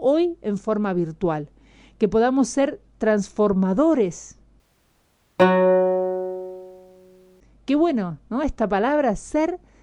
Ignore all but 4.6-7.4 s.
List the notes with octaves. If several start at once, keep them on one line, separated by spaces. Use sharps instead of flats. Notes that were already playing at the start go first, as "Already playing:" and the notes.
F#3 F#4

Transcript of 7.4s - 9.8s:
Qué bueno, ¿no? Esta palabra, ser